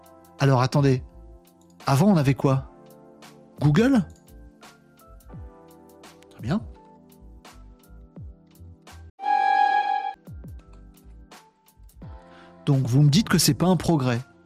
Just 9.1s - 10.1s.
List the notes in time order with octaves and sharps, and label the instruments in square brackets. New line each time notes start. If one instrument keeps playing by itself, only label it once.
[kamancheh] G5 G#5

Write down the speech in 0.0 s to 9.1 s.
Alors attendez. Avant, on avait quoi? Google? Très bien.